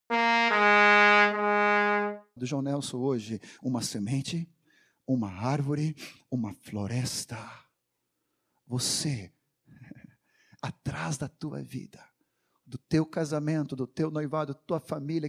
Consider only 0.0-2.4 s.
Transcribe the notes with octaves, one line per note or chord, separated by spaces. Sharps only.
A#3
G#3
G#3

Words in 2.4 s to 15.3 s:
do João Nelson hoje: uma semente, uma árvore, uma floresta. Você, atrás da tua vida, do teu casamento, do teu noivado, da tua família